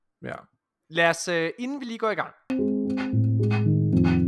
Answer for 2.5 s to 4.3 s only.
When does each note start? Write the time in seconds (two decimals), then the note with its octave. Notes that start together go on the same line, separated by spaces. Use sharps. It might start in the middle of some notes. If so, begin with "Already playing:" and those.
Already playing: C4
2.59 G#3
2.85 C4
3.12 A2
3.40 G#3
3.66 D#3
3.93 F2